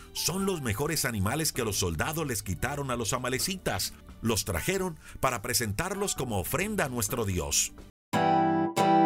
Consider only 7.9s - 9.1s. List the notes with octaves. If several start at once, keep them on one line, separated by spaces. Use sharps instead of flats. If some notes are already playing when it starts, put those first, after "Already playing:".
G2 E3 G3 B3 E4
G2 E3 G3 B3 E4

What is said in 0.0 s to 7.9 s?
son los mejores animales que los soldados les quitaron a los amalecitas. Los trajeron para presentarlos como ofrenda a nuestro Dios.